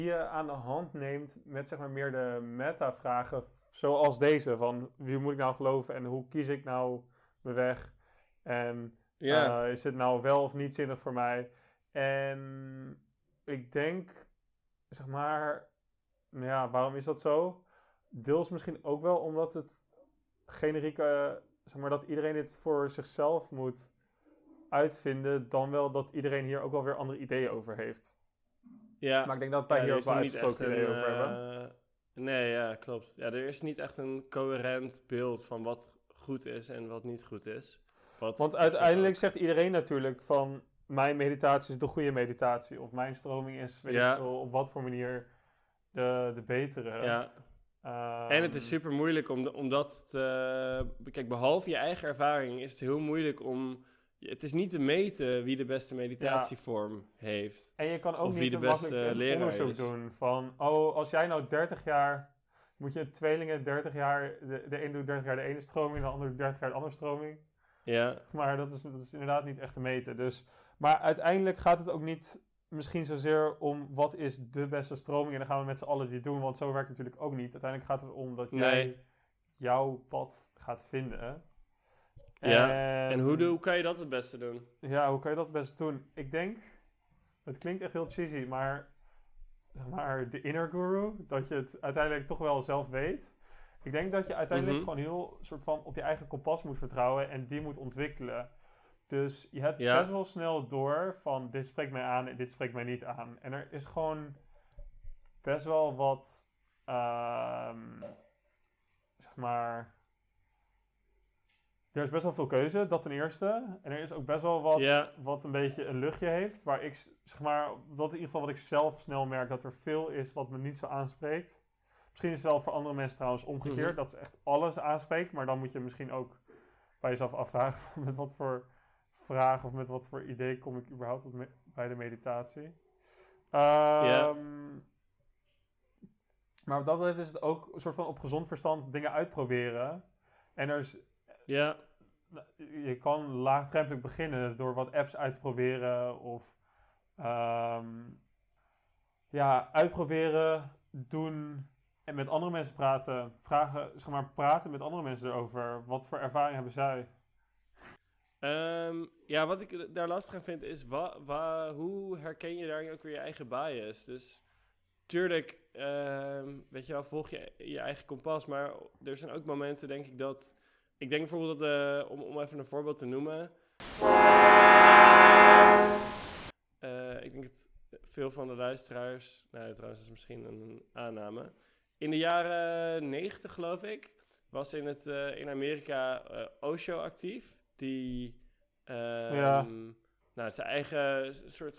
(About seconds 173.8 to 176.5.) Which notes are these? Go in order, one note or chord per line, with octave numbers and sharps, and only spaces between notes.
F2 G#2 B2 G#3